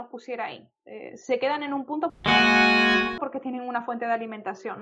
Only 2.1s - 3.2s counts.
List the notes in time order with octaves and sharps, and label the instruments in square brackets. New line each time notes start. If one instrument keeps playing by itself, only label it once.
[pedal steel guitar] G#3 A#3 F#5 [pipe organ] F#4 G#5